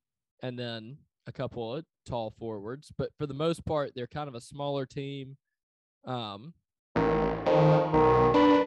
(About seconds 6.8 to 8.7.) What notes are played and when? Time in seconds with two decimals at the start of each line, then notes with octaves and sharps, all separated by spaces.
6.96 A1 D#3
7.46 F2 D#3
7.93 B1 D#3
8.34 D4 B4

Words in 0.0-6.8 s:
and then a couple of tall forwards. But for the most part, they're kind of a smaller team. Um,